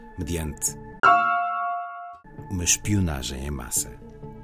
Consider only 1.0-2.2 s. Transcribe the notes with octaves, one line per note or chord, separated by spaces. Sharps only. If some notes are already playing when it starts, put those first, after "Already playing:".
F5 C#6 E6 F6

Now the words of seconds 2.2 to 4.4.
uma espionagem em massa.